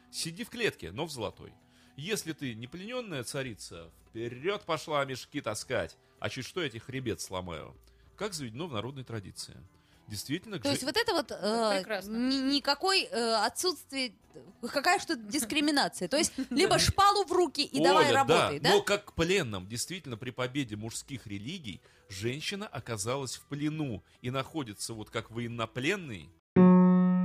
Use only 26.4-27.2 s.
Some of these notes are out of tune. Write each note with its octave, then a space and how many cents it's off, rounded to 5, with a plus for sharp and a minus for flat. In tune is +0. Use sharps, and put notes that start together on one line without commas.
F#3 -30